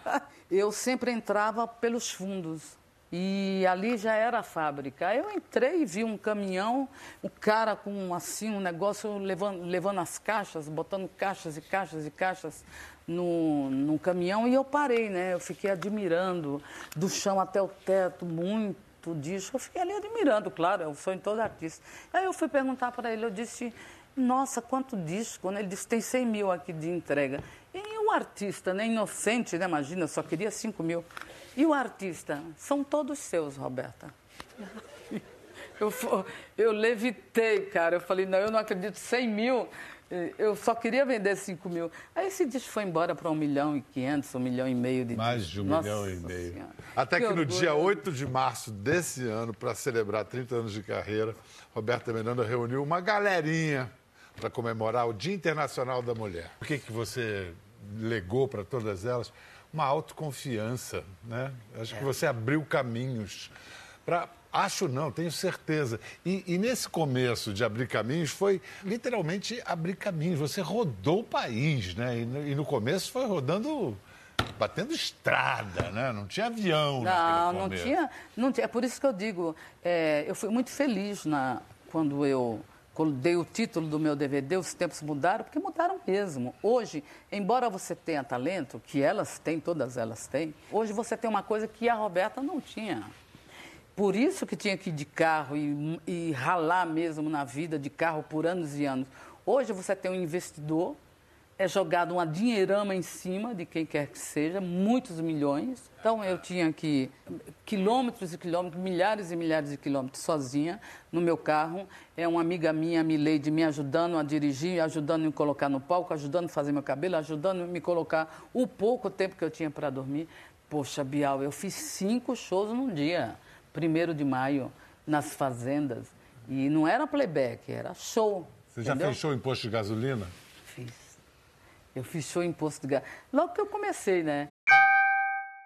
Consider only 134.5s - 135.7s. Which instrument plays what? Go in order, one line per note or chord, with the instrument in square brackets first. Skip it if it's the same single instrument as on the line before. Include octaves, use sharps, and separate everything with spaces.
[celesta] G5 D#6 G6 C#7 D7